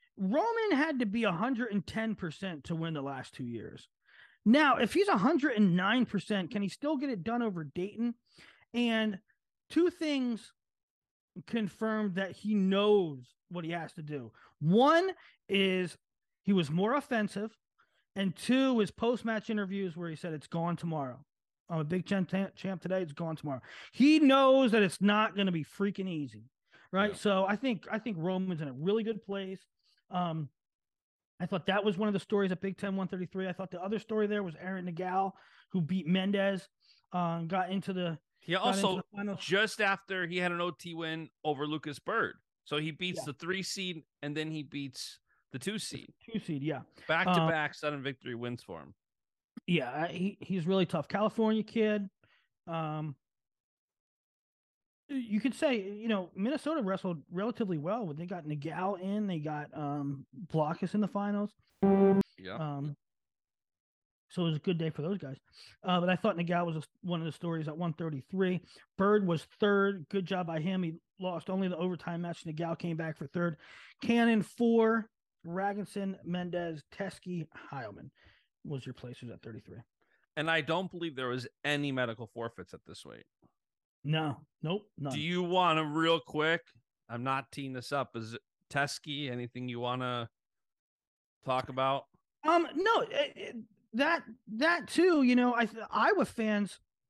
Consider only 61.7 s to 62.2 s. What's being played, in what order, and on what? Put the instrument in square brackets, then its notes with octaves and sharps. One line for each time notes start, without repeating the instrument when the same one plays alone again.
[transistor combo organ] G3